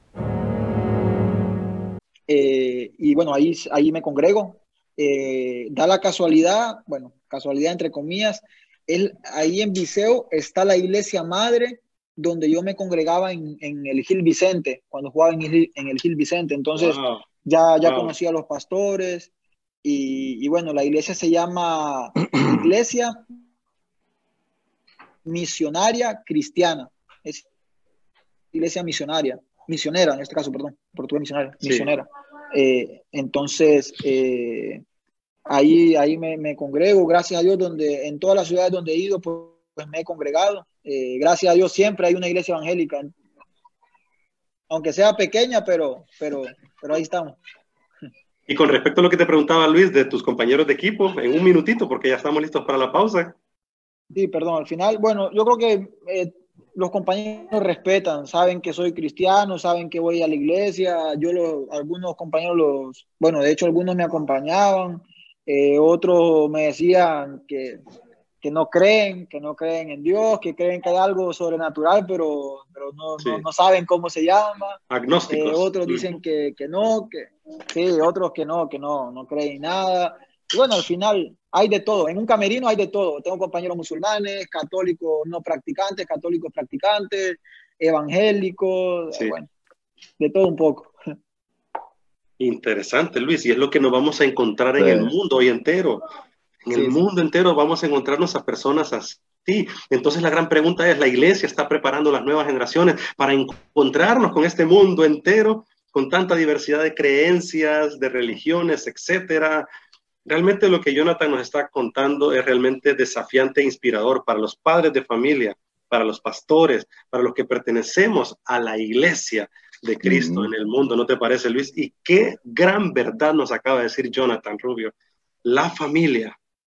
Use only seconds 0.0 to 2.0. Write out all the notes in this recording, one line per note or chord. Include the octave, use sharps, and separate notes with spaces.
A1 D2 G#2 F#3 G#3 A#3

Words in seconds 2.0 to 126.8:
eh, y bueno, ahí, ahí me congrego. Eh, da la casualidad, bueno, casualidad entre comillas, él, ahí en Viseo está la iglesia madre donde yo me congregaba en, en el Gil Vicente, cuando jugaba en el, en el Gil Vicente. Entonces ya, ya conocía a los pastores y, y, bueno, la iglesia se llama Iglesia Misionaria Cristiana. Es iglesia misionaria misionera, en este caso, perdón, portugués misionera, misionera. Eh, entonces, eh, ahí, ahí me, me, congrego, gracias a Dios, donde en todas las ciudades donde he ido, pues, pues me he congregado. Eh, gracias a Dios siempre hay una iglesia evangélica, aunque sea pequeña, pero, pero, pero ahí estamos. Y con respecto a lo que te preguntaba Luis de tus compañeros de equipo, en un minutito, porque ya estamos listos para la pausa. Sí, perdón, al final, bueno, yo creo que los compañeros respetan, saben que soy cristiano, saben que voy a la iglesia. Yo, algunos compañeros, los, bueno, de hecho, algunos me acompañaban, eh, otros me decían que, que, no creen, que no creen en Dios, que creen que hay algo sobrenatural, pero, pero no, no, saben cómo se llama. Agnósticos. Eh, otros dicen que, que no, que sí, otros que no, que no, no creen nada. Y bueno, al final hay de todo. En un camerino hay de todo. Tengo compañeros musulmanes, católicos no practicantes, católicos practicantes, evangélicos, bueno, de todo un poco. Interesante, Luis, y es lo que nos vamos a encontrar en el mundo hoy entero. En el mundo entero vamos a encontrarnos a personas así. Entonces la gran pregunta es, ¿la iglesia está preparando las nuevas generaciones para encontrarnos con este mundo entero, con tanta diversidad de creencias, de religiones, etcétera? Realmente lo que Jonathan nos está contando es realmente desafiante e inspirador para los padres de familia, para los pastores, para los que pertenecemos a la iglesia de Cristo en el mundo, ¿no te parece, Luis? Y qué gran verdad nos acaba de decir Jonathan Rubio. La familia